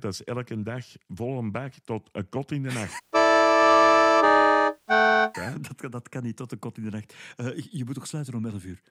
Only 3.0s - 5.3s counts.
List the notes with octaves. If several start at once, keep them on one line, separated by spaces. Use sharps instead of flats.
E4 A4 D5 D6 E6
D#4 G#4 D5
A3 F#5 G5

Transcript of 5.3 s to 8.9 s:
Hè. Dat, kan- dat kan niet tot de kot in de nacht. Eh, je moet toch sluiten om 11 uur?